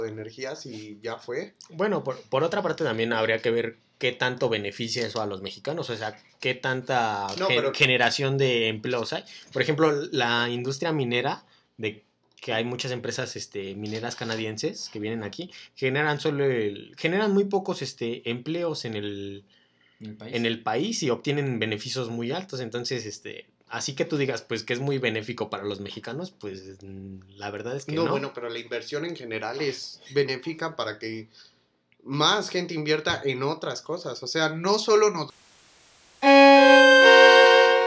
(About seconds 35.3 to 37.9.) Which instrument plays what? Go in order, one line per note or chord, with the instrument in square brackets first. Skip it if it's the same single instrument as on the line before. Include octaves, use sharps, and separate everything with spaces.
[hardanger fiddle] C#4 G#5
[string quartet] C5 G6
[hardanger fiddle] F#4 A#4